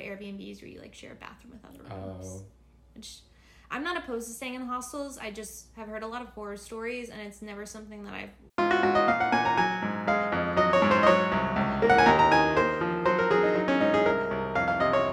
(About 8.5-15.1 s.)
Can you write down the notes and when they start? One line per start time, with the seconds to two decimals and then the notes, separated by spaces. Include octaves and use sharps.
8.58 G#2 F4
8.71 F#4
8.83 G#2 F#4
8.95 D#5
9.08 A#2 F5
9.20 F#5
9.32 A#2 G#5
9.45 A#5
9.57 F#3 G#5
9.82 G#2
10.07 G#3 F5
10.32 F2
10.57 F#3 D#5
10.73 C#5
10.82 G#2
10.91 C5
11.03 D#5
11.07 F#3 C#5
11.32 C2
11.56 C#2
11.82 A#3
11.90 F#5
11.98 G#5
12.06 D#2 A#5
12.19 A#5
12.31 D#3 G#5
12.57 A#3 C5
12.81 F3
13.05 F#3 C5
13.19 A#4
13.31 F#3 G#4
13.43 D#4
13.55 F#3 D#4
13.68 C#4
13.80 G#2 D#4
13.94 G#4
14.05 C2 A#4
14.31 C2
14.55 F2 F5
14.68 F5
14.80 C3 D#5
14.93 C#5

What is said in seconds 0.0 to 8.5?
Airbnbs where you like share a bathroom with other rooms. Uh, Which I'm not opposed to staying in hostels. I just have heard a lot of horror stories, and it's never something that I've